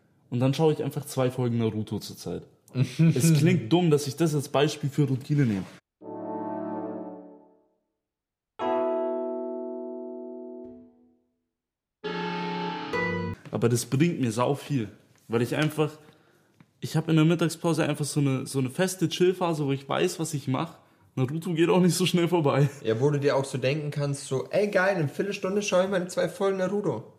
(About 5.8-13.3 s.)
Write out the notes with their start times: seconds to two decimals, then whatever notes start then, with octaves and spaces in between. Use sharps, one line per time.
6.02 A2 F#3 A3 D4 D#4 A4
8.59 B3 E4 F#4 A4
12.04 F3 C#4 D#4 G#4 A4
12.93 G2 F3 A#3 B4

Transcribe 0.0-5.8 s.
und dann schaue ich einfach zwei Folgen Naruto zur Zeit. es klingt dumm, dass ich das als Beispiel für Routine nehme,